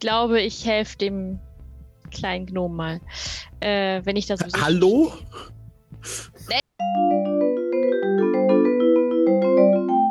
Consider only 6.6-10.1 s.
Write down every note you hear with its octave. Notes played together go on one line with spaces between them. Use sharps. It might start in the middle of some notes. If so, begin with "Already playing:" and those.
G3 F5
D4 F4 F5
G3 D5
D4 F4 D5
B3 B4
F4
B3 C5
B4
F4 G4
G3 G4
B3 D4 F4 A4
G3 C5
B3 D4 F4 A4
B3 B4
E4
B3
E4
G3 C5
C4 F4 C5
G3 D5
C4 F4
A3 G5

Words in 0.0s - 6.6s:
glaube, ich helfe dem kleinen Gnom mal. Äh, wenn ich das so. Hallo? Nee,